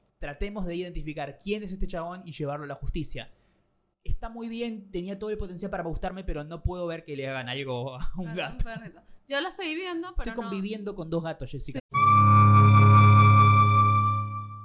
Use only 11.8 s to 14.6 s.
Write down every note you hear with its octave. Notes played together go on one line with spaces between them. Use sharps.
G#2 C#3 D6